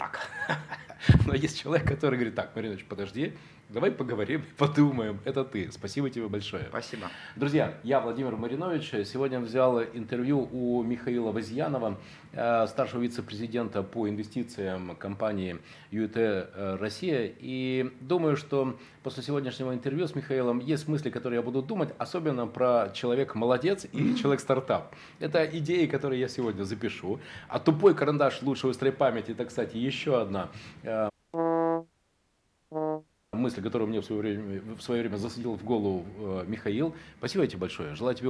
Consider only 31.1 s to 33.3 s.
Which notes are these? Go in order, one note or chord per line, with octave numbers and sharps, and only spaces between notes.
E3
D#3